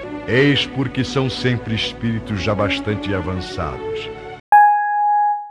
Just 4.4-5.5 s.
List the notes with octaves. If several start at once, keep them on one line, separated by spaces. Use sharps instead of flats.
G#5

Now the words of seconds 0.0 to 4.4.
Eis porque são sempre espíritos já bastante avançados,